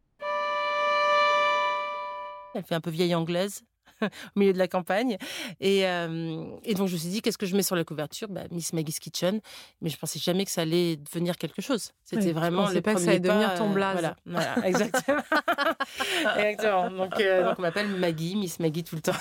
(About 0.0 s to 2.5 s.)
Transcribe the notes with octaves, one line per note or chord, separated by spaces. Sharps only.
D5 B5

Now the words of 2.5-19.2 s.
Elle fait un peu vieille anglaise, au milieu de la campagne. Et, euh, et donc, je me suis dit, qu'est-ce que je mets sur la couverture? Bah, Miss Maggie's Kitchen. Mais je pensais jamais que ça allait devenir quelque chose. C'était vraiment le pas que ça allait devenir ton blaze. voilà, voilà, exactement. exactement. Donc, euh, donc, on m'appelle Maggie, Miss Maggie tout le temps.